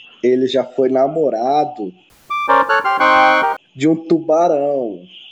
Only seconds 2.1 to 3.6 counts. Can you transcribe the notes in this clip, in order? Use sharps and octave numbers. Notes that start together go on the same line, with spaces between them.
D6
C#4 A#4 C5 D5
A4 C#5 F6 F#6
G4 C6 F6
C4 D#4 G5 C6 C#6 F#6
G4 A#4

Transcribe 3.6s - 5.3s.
de um tubarão.